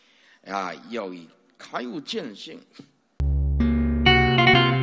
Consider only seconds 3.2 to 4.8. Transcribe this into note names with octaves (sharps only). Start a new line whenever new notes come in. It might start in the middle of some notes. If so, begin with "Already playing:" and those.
Already playing: C#2
A#3
C3 F#4
F4
F#4
C3 F4